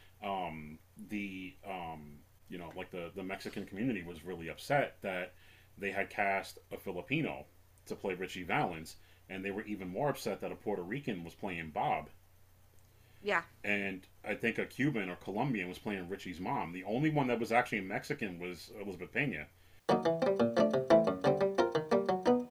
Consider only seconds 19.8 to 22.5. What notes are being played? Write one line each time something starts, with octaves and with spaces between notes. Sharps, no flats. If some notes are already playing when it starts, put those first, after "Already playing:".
D#3 F#3 A#3 D#4
E3
G3 C4
A#2
F3 A3 D4
C3
E3 A3 C4 E4
F#2
D3 G3 C4
G3
C4 F4 A#4
D#3
G3 A#3
F#3
B3 D#4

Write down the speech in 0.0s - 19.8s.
um, the, um, you know, like, the, the Mexican community was really upset that they had cast a Filipino to play Ritchie Valens, and they were even more upset that a Puerto Rican was playing Bob yeah, and I think a Cuban or Colombian was playing Richie's mom. The only one that was actually a Mexican was Elizabeth Pena